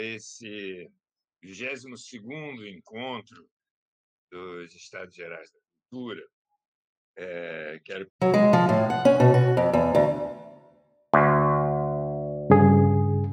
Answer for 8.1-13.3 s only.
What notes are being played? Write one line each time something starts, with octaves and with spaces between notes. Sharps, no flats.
F#3
G#3
F3
A2
F#5
C#4
B2
F#4
F2
E2
D2
D2
G2 C#3 G#4